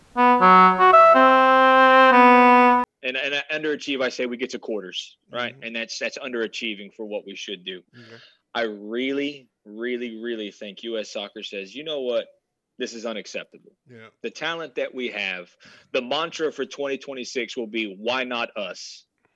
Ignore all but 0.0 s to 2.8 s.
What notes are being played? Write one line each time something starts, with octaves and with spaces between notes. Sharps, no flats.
B3
F#3
F#4
E5
C4
B3